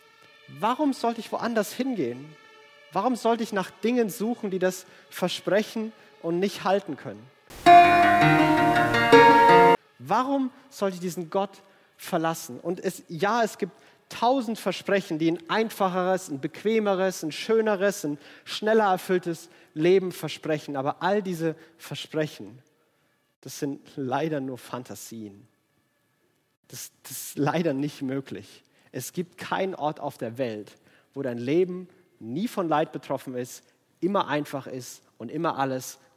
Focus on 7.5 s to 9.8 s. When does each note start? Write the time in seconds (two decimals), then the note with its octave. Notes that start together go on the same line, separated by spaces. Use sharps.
7.66 G#2 F4
7.84 G#2
8.02 G#2
8.21 D#3
8.39 D#4
8.57 A#2
8.76 A#2
8.94 A#3
9.12 C#4 A#4
9.31 C#4
9.49 F3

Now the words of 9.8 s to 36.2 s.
Warum sollte ich diesen Gott verlassen? Und es, ja, es gibt tausend Versprechen, die ein einfacheres, ein bequemeres, ein schöneres, ein schneller erfülltes Leben versprechen. Aber all diese Versprechen, das sind leider nur Fantasien. Das, das ist leider nicht möglich. Es gibt keinen Ort auf der Welt, wo dein Leben nie von Leid betroffen ist, immer einfach ist und immer alles